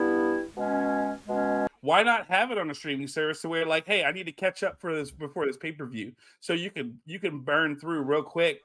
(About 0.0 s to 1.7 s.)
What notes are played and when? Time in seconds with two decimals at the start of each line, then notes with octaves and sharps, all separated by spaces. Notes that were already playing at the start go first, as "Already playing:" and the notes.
Already playing: G2 G3 B3 E4
0.54 B2 G#3 C#4
1.26 B2 G#3 C#4